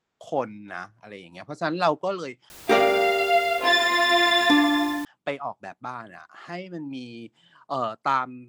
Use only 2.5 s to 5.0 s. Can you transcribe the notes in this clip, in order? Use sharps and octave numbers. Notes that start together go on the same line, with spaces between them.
G4 A#4 D5 F5
F4 A6
D4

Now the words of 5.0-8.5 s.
ไปออกแบบบ้านอะให้มันมีเอ่อตาม